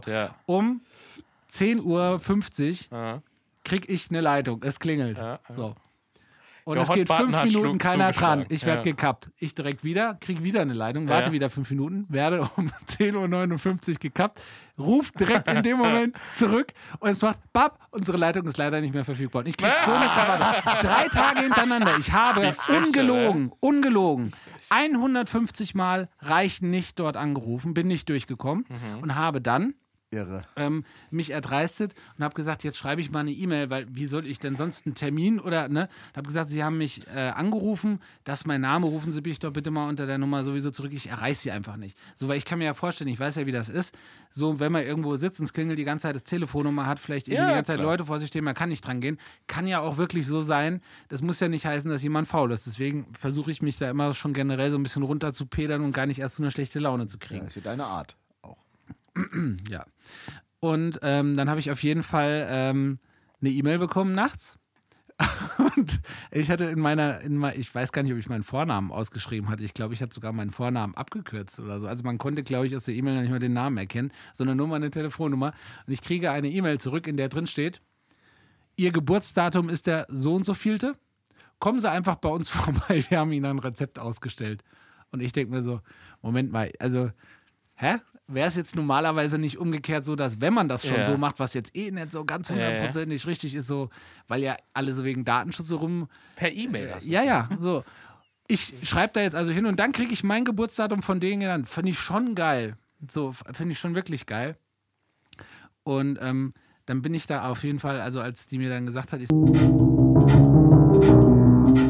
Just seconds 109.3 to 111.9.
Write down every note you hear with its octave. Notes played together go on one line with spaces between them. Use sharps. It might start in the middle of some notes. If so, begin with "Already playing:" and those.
Already playing: D#3
C2
C2
C2
C2
C#2
C#2
D#3
C#2
G3
B1
B2
B2
C3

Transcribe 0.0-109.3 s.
so. Ja. Um 10.50 Uhr Aha. krieg ich eine Leitung. Es klingelt. Ja. So. Und es geht fünf Minuten keiner dran. Ich werde Ja. gekappt. Ich direkt wieder, kriege wieder eine Leitung, warte Ja. wieder fünf Minuten, werde um 10.59 Uhr gekappt, ruf direkt in dem Moment zurück und es macht BAP, unsere Leitung ist leider nicht mehr verfügbar. Und ich krieg so eine Krawatte. Drei Tage hintereinander. Ich habe ungelogen, ungelogen, 150 Mal reichen nicht dort angerufen, bin nicht durchgekommen Mhm. und habe dann Irre. ähm, mich erdreistet und habe gesagt, jetzt schreibe ich mal eine E-Mail, weil wie soll ich denn sonst einen Termin oder ne? Habe gesagt, Sie haben mich äh, angerufen, das ist mein Name, rufen Sie mich doch bitte mal unter der Nummer sowieso zurück. Ich erreiche Sie einfach nicht. So, weil ich kann mir ja vorstellen, ich weiß ja, wie das ist. So, wenn man irgendwo sitzt und es klingelt die ganze Zeit das Telefon und man hat vielleicht irgendwie Ja, die ganze Zeit klar. Leute vor sich stehen, man kann nicht dran gehen. Kann ja auch wirklich so sein. Das muss ja nicht heißen, dass jemand faul ist. Deswegen versuche ich mich da immer schon generell so ein bisschen runter zu pedern und gar nicht erst so eine schlechte Laune zu kriegen. Ja, ist ja deine Art. Ja. Und ähm, dann habe ich auf jeden Fall ähm, eine E-Mail bekommen nachts. Und ich hatte in meiner, in mein, ich weiß gar nicht, ob ich meinen Vornamen ausgeschrieben hatte. Ich glaube, ich hatte sogar meinen Vornamen abgekürzt oder so. Also man konnte, glaube ich, aus der E-Mail nicht mal den Namen erkennen, sondern nur meine Telefonnummer. Und ich kriege eine E-Mail zurück, in der drin steht, Ihr Geburtsdatum ist der so und so vielte. Kommen Sie einfach bei uns vorbei, wir haben Ihnen ein Rezept ausgestellt. Und ich denke mir so, Moment mal, also, hä? Wäre es jetzt normalerweise nicht umgekehrt so, dass wenn man das schon Ja. so macht, was jetzt eh nicht so ganz Ja, ja. hundertprozentig richtig ist, so, weil ja alle so wegen Datenschutz so rum Per E-Mail. du ja, ja, so. Ich schreibe da jetzt also hin und dann kriege ich mein Geburtsdatum von denen genannt. Finde ich schon geil. So, finde ich schon wirklich geil. Und ähm, dann bin ich da auf jeden Fall, also als die mir dann gesagt hat, ich